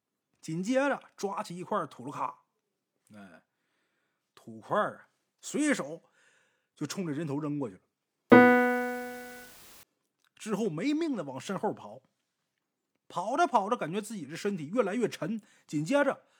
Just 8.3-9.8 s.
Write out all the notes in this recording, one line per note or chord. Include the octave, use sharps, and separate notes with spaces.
B3